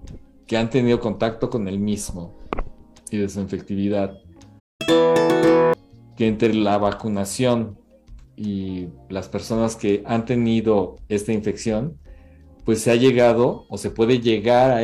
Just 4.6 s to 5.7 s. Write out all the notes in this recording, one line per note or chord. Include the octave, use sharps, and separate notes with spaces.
E5
E3 B3 D5
A4
F#4
E3 B3 A4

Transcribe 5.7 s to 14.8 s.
que entre la vacunación y las personas que han tenido esta infección, pues se ha llegado o se puede llegar a